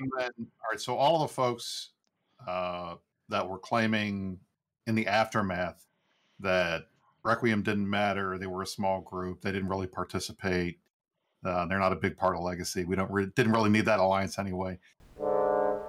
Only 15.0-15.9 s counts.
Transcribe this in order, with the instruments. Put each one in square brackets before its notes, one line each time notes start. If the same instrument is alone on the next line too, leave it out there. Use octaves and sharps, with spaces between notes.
[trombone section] G#2 D3